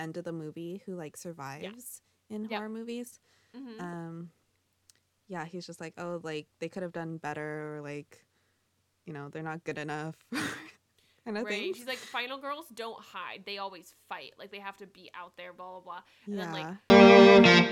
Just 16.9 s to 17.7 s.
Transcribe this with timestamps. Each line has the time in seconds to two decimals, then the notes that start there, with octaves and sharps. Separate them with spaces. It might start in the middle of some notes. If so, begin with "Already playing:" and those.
Already playing: G3 A#3
17.45 F3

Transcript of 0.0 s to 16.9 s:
end of the movie who like survives in Yeah. horror movies. Mhm. Um yeah, he's just like, oh, like they could have done better or like, you know, they're not good enough. kind of right. thing. She's like, final girls don't hide. They always fight. Like they have to be out there, blah blah blah. And then like